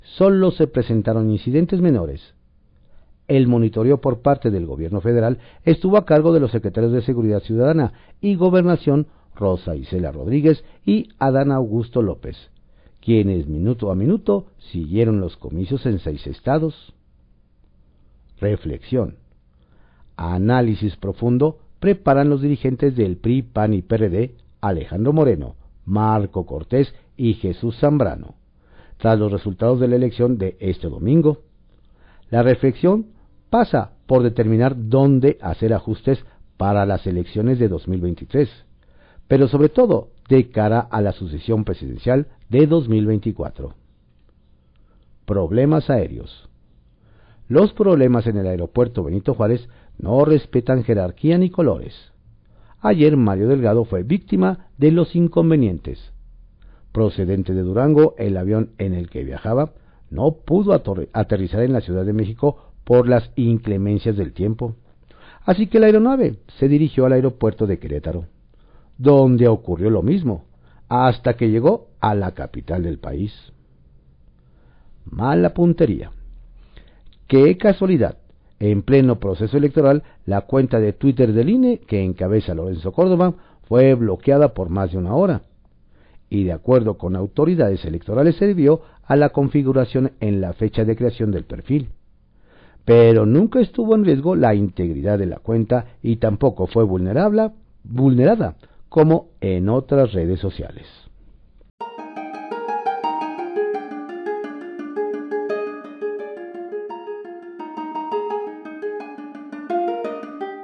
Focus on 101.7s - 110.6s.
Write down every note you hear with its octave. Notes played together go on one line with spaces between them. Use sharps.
A#4 A#5
D#4 G#5
D#4 G5
D#4 G#5
A#4 A#5
A#4 G#5
A#4 G5
D#4 A#5
D#4 G#5
F4 G5
G#4
D4 G5
D4
F4
G#4
D4
F4
D4
G#4
D4
G#4
G#4 D#5
D4
D4 D#5
G#4
G#4 D5
F4
F4
G#4
F4 A#5
G#4
F4
F4
D#4 A#5
D#4 A#5
D#4 A#5
G#4 A#5
G#4 G#5
D#4
D#4
G#4
D4 G#5
D4
D4
D4
F4 F5
A#4
D4 D#5
D4
G4